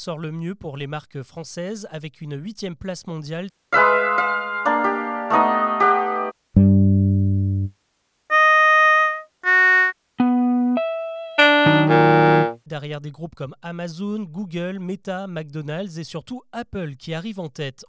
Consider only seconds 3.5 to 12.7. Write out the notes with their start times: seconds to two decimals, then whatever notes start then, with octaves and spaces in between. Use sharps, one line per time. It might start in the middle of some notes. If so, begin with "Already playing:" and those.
3.73 G#3 B4 E5 F5
4.18 F5
4.65 A#3 D4
4.84 G4
5.30 A3 B3 D#4 D#5
5.80 G4 F#5
6.56 G2 G3
8.32 D#5
9.45 F#4
10.20 B3
10.77 E5
11.39 D4
11.66 D#3 F#3 D#4
11.89 A#2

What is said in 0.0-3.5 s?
sort le mieux pour les marques françaises, avec une huitième place mondiale